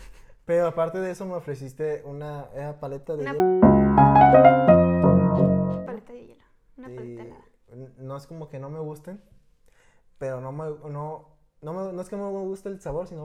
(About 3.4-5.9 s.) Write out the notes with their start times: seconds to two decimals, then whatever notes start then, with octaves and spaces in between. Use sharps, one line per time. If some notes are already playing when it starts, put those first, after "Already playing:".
Already playing: F#3 F#5
3.62 C#2
3.97 C#3 G#5
4.15 G#5
4.21 F#5
4.33 C4 D#5
4.45 F5
4.68 F2 D#5
5.03 F#1
5.38 F#1